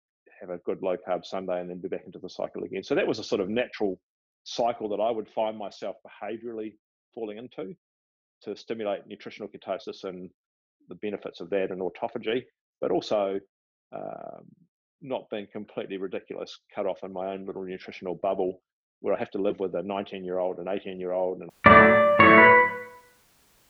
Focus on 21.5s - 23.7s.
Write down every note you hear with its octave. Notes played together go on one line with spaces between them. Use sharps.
A2 F#3 A3 E4 D5
A2 F#3 A3 E4 C#5
B4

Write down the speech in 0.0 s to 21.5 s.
have a good low carb Sunday and then be back into the cycle again. So that was a sort of natural cycle that I would find myself behaviorally falling into to stimulate nutritional ketosis and the benefits of that and autophagy, but also um, not being completely ridiculous, cut off in my own little nutritional bubble where I have to live with a 19 year old, an 18 year old, an